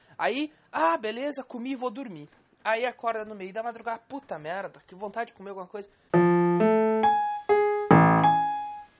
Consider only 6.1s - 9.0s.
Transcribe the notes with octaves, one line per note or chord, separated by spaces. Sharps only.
F3
A3
G#5
G#4
A1
G#5